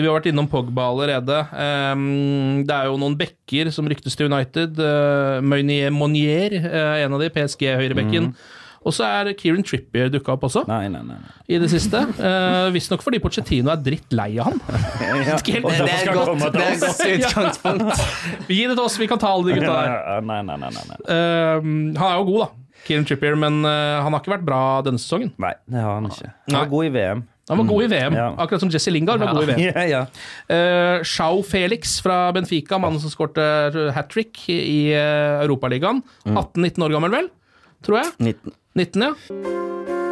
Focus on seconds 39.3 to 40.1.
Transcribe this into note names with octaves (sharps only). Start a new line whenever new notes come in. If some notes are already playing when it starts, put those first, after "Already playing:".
Already playing: G3 C#4
F4 C5
C#4 F4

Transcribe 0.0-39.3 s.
Vi har vært innom Pogba allerede. Ehm, det er jo noen backer som ryktes til United. Uh, Meunier Monier, eh, en av de, PSG-høyrebekken. Og så er Kieran Trippier dukka opp også, Nei, nei, nei. i det siste. Uh, Visstnok fordi Pochettino er dritt lei av han. Ja. Det er godt, det er godt utgangspunkt. Gi det til oss, vi kan ta alle de gutta der. Nei, nei, nei. nei. Ehm, han er jo god, da. Kieran Trippier, men eh, han har ikke vært bra denne sesongen. Nei, det har han ikke. Han var god i VM. Han var god i VM, Ja. akkurat som Jesse Lingard var god i VM. Ja, ja. Uh, Shao Felix fra Benfica, mannen som skårte hat trick i uh, Europaligaen. 18-19 år gammel, vel? Tror jeg. 19. 19, ja.